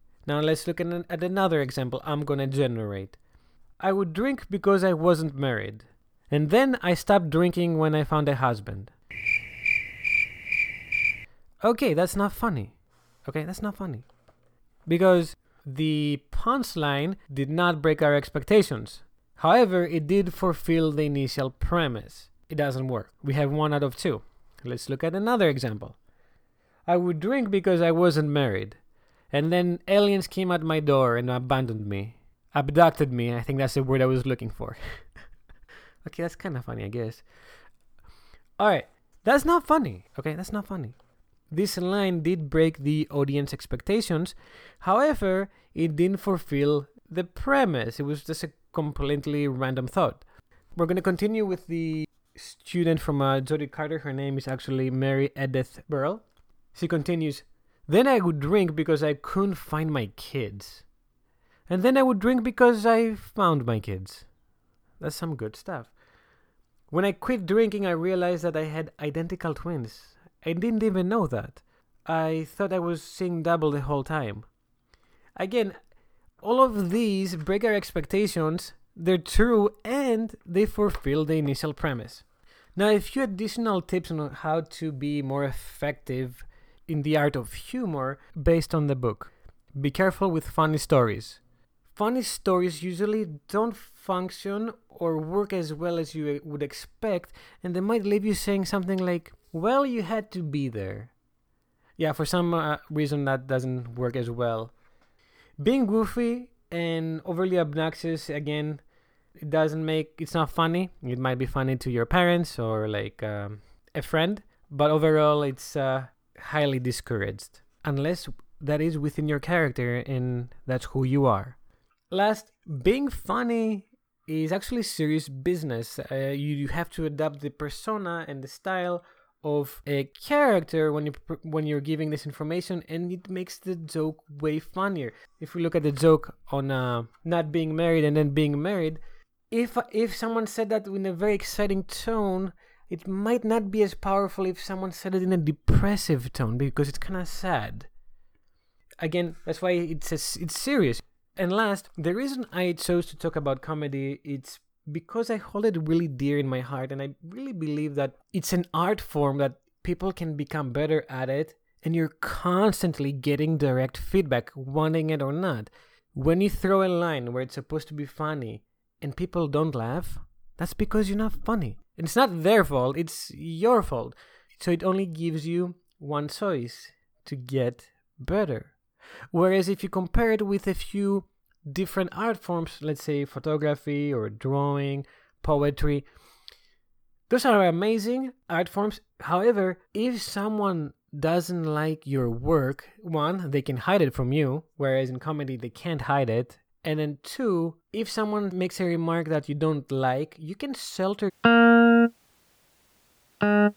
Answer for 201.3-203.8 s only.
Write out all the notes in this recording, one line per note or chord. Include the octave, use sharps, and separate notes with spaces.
A#3
G#3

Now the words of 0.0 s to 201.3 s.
Now let's look at, an, at another example I'm gonna generate. I would drink because I wasn't married, and then I stopped drinking when I found a husband. Okay, that's not funny. Okay, that's not funny. Because the punchline did not break our expectations. However, it did fulfill the initial premise. It doesn't work. We have one out of two. Let's look at another example. I would drink because I wasn't married. And then aliens came at my door and abandoned me. Abducted me, I think that's the word I was looking for. okay, that's kind of funny, I guess. Alright, that's not funny. Okay, that's not funny. This line did break the audience expectations. However, it didn't fulfill the premise. It was just a completely random thought. We're going to continue with the student from uh, Jody Carter. Her name is actually Mary Edith Burrell. She continues, Then I would drink because I couldn't find my kids. And then I would drink because I found my kids. That's some good stuff. When I quit drinking, I realized that I had identical twins. I didn't even know that. I thought I was seeing double the whole time. Again, all of these break our expectations, they're true, and they fulfill the initial premise. Now, a few additional tips on how to be more effective in the art of humor based on the book. Be careful with funny stories. Funny stories usually don't function or work as well as you would expect, and they might leave you saying something like, Well, you had to be there. Yeah, for some uh, reason that doesn't work as well being goofy and overly obnoxious again it doesn't make it's not funny. It might be funny to your parents or like um, a friend but overall it's uh, highly discouraged. Unless that is within your character and that's who you are. Last being funny is actually serious business. Uh, you, you have to adapt the persona and the style of a character when you when you're giving this information and it makes the joke way funnier if we look at the joke on uh, not being married and then being married if if someone said that in a very exciting tone it might not be as powerful if someone said it in a depressive tone because it's kind of sad again, that's why it's a, it's serious. And last, the reason I chose to talk about comedy it's because I hold it really dear in my heart and I really believe that it's an art form that people can become better at it and you're constantly getting direct feedback, wanting it or not. When you throw a line where it's supposed to be funny and people don't laugh, that's because you're not funny. And it's not their fault, it's your fault. So it only gives you one choice to get better. Whereas if you compare it with a few different art forms, let's say photography or drawing, poetry, those are amazing art forms. However, if someone doesn't like your work, one, they can hide it from you, whereas in comedy they can't hide it. And then two, if someone makes a remark that you don't like, you can shelter